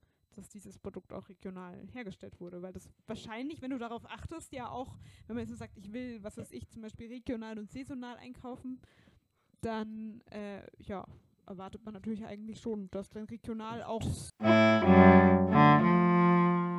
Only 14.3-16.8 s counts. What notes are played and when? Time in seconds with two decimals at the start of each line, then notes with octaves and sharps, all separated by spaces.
14.42 A2 E4
14.83 F#2 G3
15.49 D3 A3
15.83 F3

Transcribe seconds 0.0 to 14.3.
dass dieses Produkt auch regional hergestellt wurde. Weil das wahrscheinlich, wenn du darauf achtest, ja auch, wenn man jetzt sagt, ich will, was weiß ich, zum Beispiel regional und saisonal einkaufen, dann, äh, ja, erwartet man natürlich eigentlich schon, dass dann regional auch